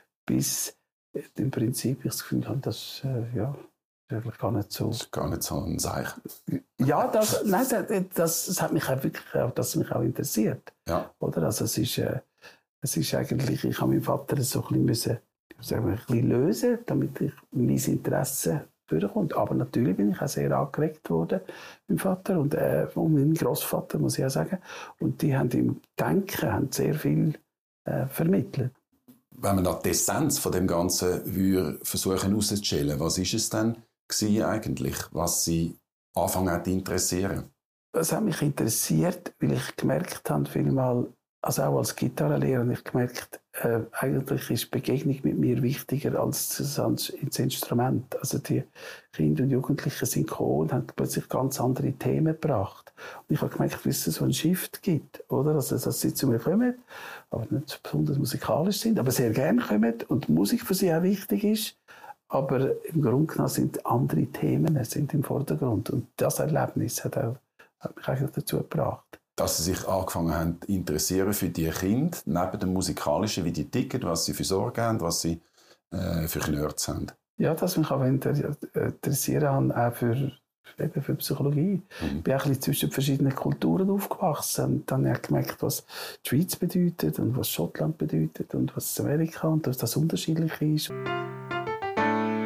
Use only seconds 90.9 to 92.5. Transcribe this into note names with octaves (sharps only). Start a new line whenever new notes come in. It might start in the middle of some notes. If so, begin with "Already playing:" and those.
Already playing: C3 G3
F4 F5
F4 F5
A4
G4
A2 A3 D4 A4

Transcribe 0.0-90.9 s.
bis im Prinzip ich das Gefühl habe, dass, äh, ja, eigentlich gar nicht so. Das ist gar nicht so ein Seich. Ja, das, nein, das, das hat mich auch wirklich, das mich auch interessiert. Ja. Oder? Also es ist, äh, es ist eigentlich, ich habe meinen Vater so ein bisschen, sagen wir, ein bisschen lösen, damit ich mein Interesse durchkommt. Aber natürlich bin ich auch sehr angeregt worden, mein Vater und, äh, und mein Großvater, muss ich auch sagen. Und die haben im Denken haben sehr viel äh, vermittelt. Wenn man nach die Essenz von dem Ganzen würde versuchen herauszustellen, was ist es denn eigentlich, was Sie anfangen hat interessieren? Es hat mich interessiert, weil ich gemerkt habe, vielmal, also auch als Gitarrenlehrer, ich gemerkt, äh, eigentlich ist Begegnung mit mir wichtiger als das Instrument. Also die Kinder und Jugendlichen sind gekommen und haben plötzlich ganz andere Themen gebracht. Und ich habe gemerkt, wie es so einen Shift gibt, oder? Also, dass sie zu mir kommen, aber nicht besonders musikalisch sind, aber sehr gerne kommen und Musik für sie auch wichtig ist. Aber im Grunde genommen sind andere Themen sind im Vordergrund. Und das Erlebnis hat, auch, hat mich eigentlich dazu gebracht. Dass Sie sich angefangen haben zu interessieren für die Kinder, neben dem Musikalischen, wie die ticken, was sie für Sorgen haben, was sie äh, für Knörz haben. Ja, dass mich auch interessieren haben, auch für eben für Psychologie. Mhm. Ich bin auch ein bisschen zwischen verschiedenen Kulturen aufgewachsen. Und dann habe ich gemerkt, was die Schweiz bedeutet und was Schottland bedeutet und was Amerika und dass das unterschiedlich ist.